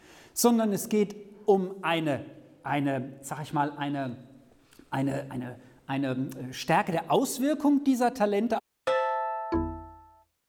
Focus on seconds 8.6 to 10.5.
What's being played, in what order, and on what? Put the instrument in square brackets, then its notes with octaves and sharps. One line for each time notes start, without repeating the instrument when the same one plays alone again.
[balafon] C5 [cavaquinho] E5 A5
[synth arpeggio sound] G1 E2 E4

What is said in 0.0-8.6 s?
Sondern es geht um eine, eine sag ich mal, eine, eine, eine, eine äh, Stärke der Auswirkung dieser Talente.